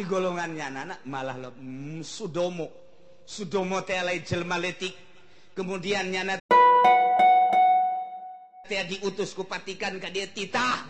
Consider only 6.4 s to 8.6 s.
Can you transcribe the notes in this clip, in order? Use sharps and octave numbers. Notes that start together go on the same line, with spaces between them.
B4
F#5
F#5
F#5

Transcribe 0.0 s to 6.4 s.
golongannya anak-anak malah mm, Sudomo. Sudomo Maletik kemudian nyana